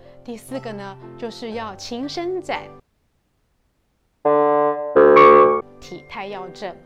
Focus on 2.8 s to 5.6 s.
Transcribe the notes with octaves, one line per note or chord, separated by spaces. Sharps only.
D3
D2
C#6 D6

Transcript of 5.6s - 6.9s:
体态要正。